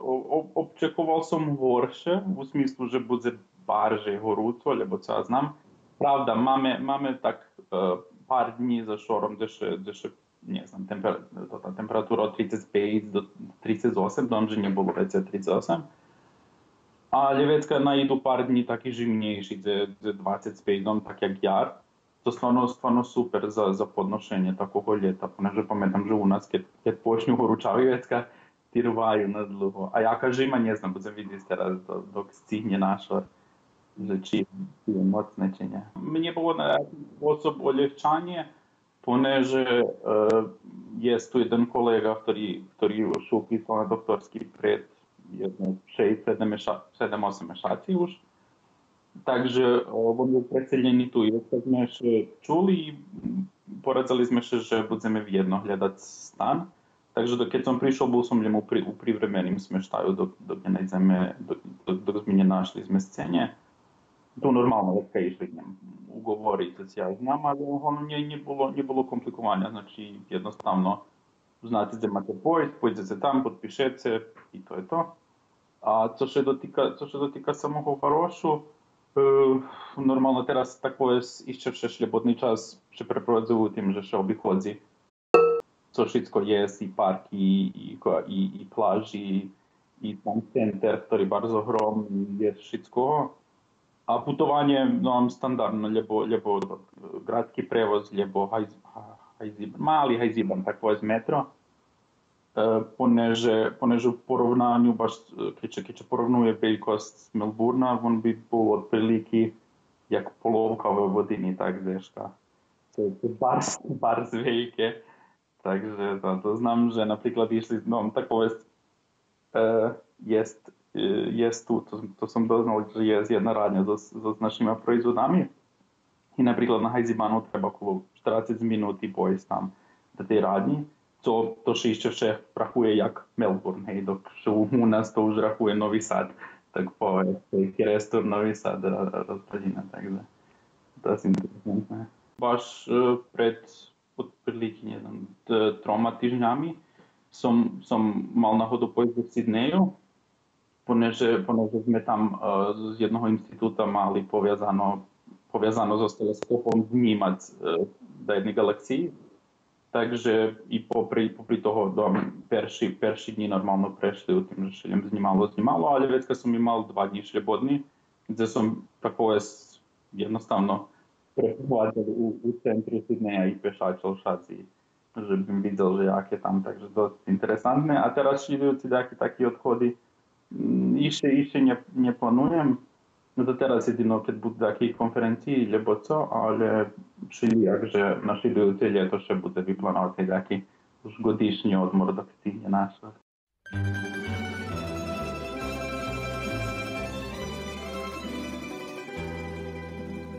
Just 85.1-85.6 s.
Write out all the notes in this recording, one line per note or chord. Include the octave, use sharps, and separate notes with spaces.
A#4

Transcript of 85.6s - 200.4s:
co wszystko jest i parki, i, i, i plaży, i, i ten center, który bardzo ogromny jest wszystko. A putovanje no, standardno, lebo, lebo gradski prevoz, lebo hajz, hajziban, mali hajziban, tako je metro. E, poneže, poneže u porovnanju, baš keď, keď porovnuje veľkosť Melburna, on by bol otprilike jak polovka v vodini, tak deška. To je bar, bar veľké. Takže to, to znam, že napríklad išli, no tak povedz, e, jest jest tu, to, to som doznal, že je jedna so, so s našimi proizvodami. i napríklad na Hajzibanu treba okolo 40 minút pojsť tam do tej radni. To, to še ešte vše rachuje jak Melbourne, hej, dok u nás to už rachuje Nový Sad, tak povedz, restor Nový Sad rozpadina, takže to je interesantné. Baš pred otprilike, neviem, troma týždňami som, som mal náhodu pojsť do Sydneyu, poneže, poneže sme tam uh, z jednoho institúta mali poviazano powiązano so teleskopom vnímať e, jednej galaxii. Takže i popri, popri toho do perši, perši dní normálno prešli u tým, že šeljem znimalo, znimalo, ale vecka som imal dva dní šljebodní, kde som tak povedz jednostavno prehľadal u, u centru Sydneya i pešačil šaci, že bym videl, že aké tam, takže dosť interesantné. A teraz šľidujúci nejaké také odchody, Mm, jeszcze, jeszcze nie, nie planuję. No to teraz jedyno kiedy będzie takiej konferencji albo co, ale czyli jakże naszej bibliotece to się będzie wyplanować taki już godzinny odmór do tych naszych.